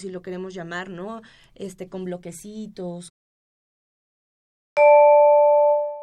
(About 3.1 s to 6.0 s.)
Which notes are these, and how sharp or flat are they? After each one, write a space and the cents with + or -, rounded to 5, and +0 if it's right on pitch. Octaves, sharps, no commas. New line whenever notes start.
D5 +0 A5 +0